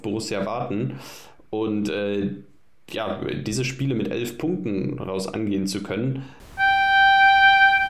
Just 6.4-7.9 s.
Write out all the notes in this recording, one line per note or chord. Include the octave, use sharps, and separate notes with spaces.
G5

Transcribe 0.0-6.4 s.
Borussia warten. Und äh, ja, diese Spiele mit elf Punkten raus angehen zu können,